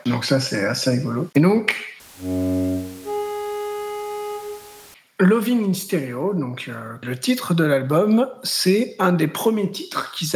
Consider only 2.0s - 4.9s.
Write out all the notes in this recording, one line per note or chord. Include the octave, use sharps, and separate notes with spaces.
F#2
G#4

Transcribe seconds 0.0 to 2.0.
Donc ça c'est assez rigolo. Et donc